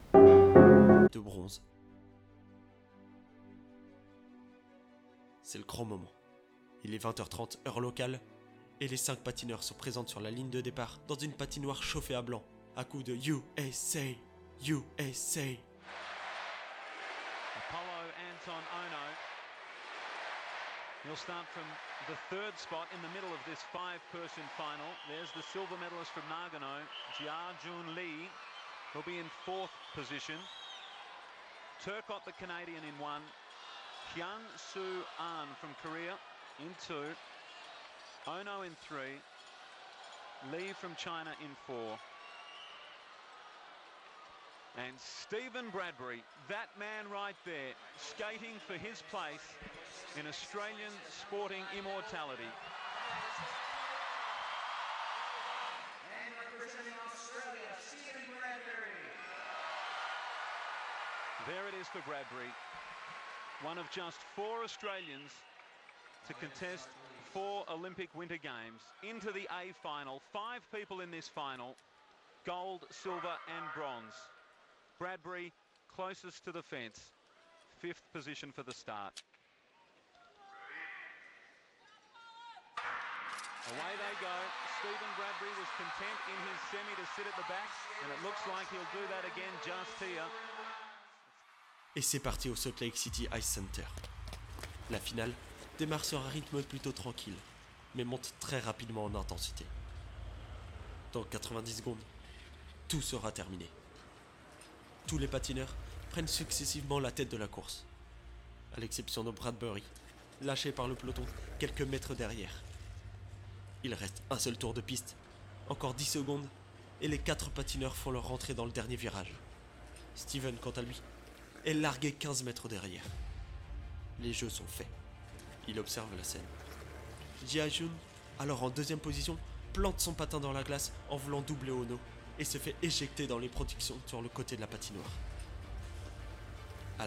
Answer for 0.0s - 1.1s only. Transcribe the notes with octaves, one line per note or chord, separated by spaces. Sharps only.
F#2 G4
C#3 F3 G#3 C4 F#4
F#4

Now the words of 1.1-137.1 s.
de bronze. C'est le grand moment. Il est 20h30 heure locale et les 5 patineurs se présentent sur la ligne de départ dans une patinoire chauffée à blanc à coups de USA, USA. Apollo Anton Ono. He'll start from the third spot in the middle of this five-person final. There's the silver medalist from Nagano, Jia Jun Lee. He'll be in fourth position. Turcott, the Canadian, in one. Hyun Soo An from Korea in two. Ono in three. Lee from China in four. And Stephen Bradbury, that man right there, skating for his place in Australian sporting immortality. And representing Australia, Stephen Bradbury. There it is for Bradbury, one of just four Australians to contest four Olympic Winter Games into the A final. Five people in this final gold, silver, and bronze. Bradbury closest to the fence, fifth position for the start. Away they go. Stephen Bradbury was content in his semi to sit at the back, and it looks like he'll do that again just here. Et c'est parti au Salt Lake City Ice Center. La finale démarre sur un rythme plutôt tranquille, mais monte très rapidement en intensité. Dans 90 secondes, tout sera terminé. Tous les patineurs prennent successivement la tête de la course, à l'exception de Bradbury, lâché par le peloton quelques mètres derrière. Il reste un seul tour de piste, encore 10 secondes, et les quatre patineurs font leur rentrée dans le dernier virage. Steven, quant à lui, est largué 15 mètres derrière. Les jeux sont faits. Il observe la scène. Jun, alors en deuxième position, plante son patin dans la glace en voulant doubler Ono et se fait éjecter dans les protections sur le côté de la patinoire. À